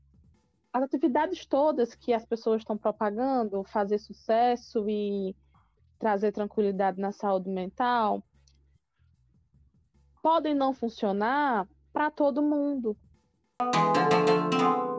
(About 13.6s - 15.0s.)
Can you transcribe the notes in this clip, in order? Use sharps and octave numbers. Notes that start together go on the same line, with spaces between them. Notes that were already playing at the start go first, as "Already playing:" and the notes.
Already playing: B3
E3 G#3
D3 F3
F3 A3
F3 A3
C4
G#3 B3